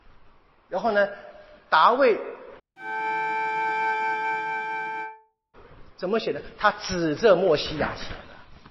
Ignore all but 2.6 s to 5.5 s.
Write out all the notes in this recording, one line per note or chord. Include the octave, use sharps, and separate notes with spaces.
A4 G5